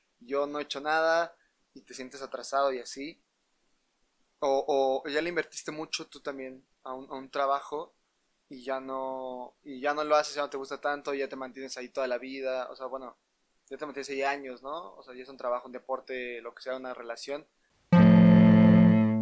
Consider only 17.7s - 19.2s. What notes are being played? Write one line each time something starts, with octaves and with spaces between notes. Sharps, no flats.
A2 F3